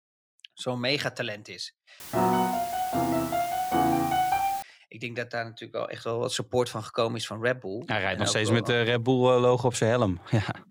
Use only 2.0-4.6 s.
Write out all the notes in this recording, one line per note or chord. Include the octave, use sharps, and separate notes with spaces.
A#2 F#3 B3 E5
F#5
F5
F#5
E2 C3 E3 F5
E5
F5
F#5
E2 C#3 E3 F#5
G5
F#5
G5